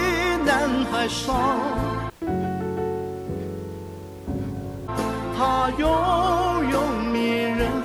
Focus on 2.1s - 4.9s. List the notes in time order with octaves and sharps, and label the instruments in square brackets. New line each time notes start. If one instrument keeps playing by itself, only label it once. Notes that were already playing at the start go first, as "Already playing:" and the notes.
[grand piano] E4
F#2 C#3 F#3 A3 F#4
F#4
F#4 A4
F#4 A4
F#2 E3 G#3
G#1 F#2 C#3